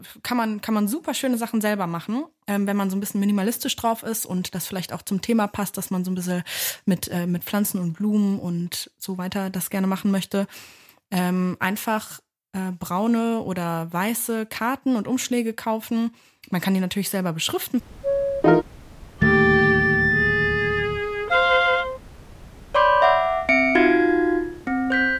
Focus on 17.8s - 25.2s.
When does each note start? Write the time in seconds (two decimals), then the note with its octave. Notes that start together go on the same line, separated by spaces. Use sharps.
18.04 C#5
18.44 E3 D#4 F4 A#4
19.22 D1 D#2 A3 G4 A6
20.12 G#4
21.30 C5 F5
22.74 C#5 D5 B5 C6 D6 G6
23.02 E5 F#5 D6
23.49 C4 E5 C#7 D7
23.75 D#4 F4 F#4 F5 G#6 A6
24.67 C4
24.90 C5 G6 B6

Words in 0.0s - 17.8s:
kann man, kann man super schöne Sachen selber machen, ähm, wenn man so ein bisschen minimalistisch drauf ist und das vielleicht auch zum Thema passt, dass man so ein bisschen mit, äh, mit Pflanzen und Blumen und so weiter das gerne machen möchte. Ähm, einfach äh, braune oder weiße Karten und Umschläge kaufen. Man kann die natürlich selber beschriften.